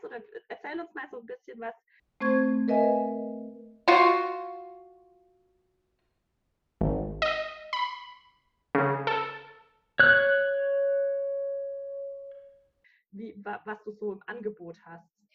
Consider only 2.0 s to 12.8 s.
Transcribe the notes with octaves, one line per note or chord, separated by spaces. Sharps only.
A3 C4 C5 C#6 G#6
A#4 B4 D#5 E5 G#5
F4 F#4
G#1
D#5
B5
C#3
A4
C#5 F#6